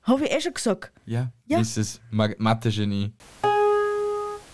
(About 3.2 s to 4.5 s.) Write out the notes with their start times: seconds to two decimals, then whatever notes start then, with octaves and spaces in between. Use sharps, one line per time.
3.44 G#4